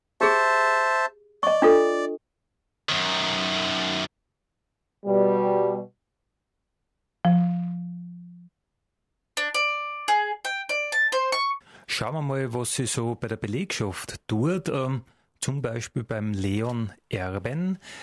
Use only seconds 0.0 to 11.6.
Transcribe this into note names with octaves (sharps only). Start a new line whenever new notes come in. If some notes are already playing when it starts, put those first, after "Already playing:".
G4 G#4 C5 E5 A5
D5 D#5 C#6
D4 F4 A4
F#2 D#3
B2 G3
F3
D4
D5
G#4
G5
D5
A5
C5
C#6